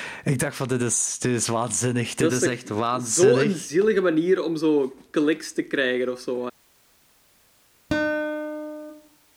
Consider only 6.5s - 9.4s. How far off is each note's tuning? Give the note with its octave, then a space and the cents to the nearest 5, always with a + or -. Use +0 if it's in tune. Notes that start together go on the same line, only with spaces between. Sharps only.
D#4 -45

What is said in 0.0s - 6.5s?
ik dacht van, dit is, dit is waanzinnig. Dit is echt Zo'n waanzinnig. zielige manier om zo kliks te krijgen of zo.